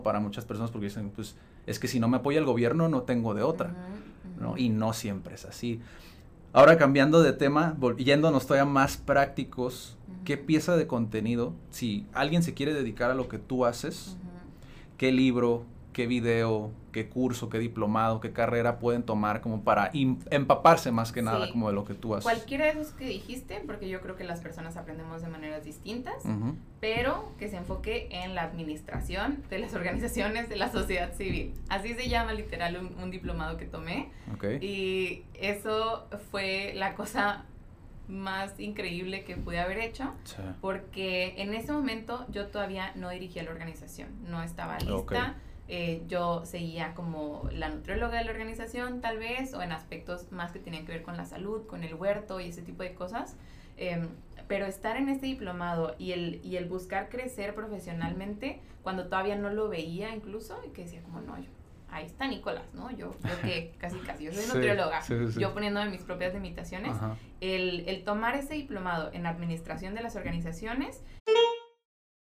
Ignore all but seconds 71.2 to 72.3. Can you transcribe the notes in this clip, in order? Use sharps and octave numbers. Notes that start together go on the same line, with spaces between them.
A4
A#4